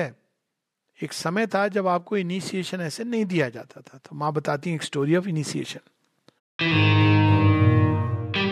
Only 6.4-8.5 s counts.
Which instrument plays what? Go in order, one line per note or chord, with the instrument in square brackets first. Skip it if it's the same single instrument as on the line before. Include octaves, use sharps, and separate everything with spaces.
[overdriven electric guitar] E3
[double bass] G#2 [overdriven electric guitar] D#3
[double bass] G#2
G2
A#2
[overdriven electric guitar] G3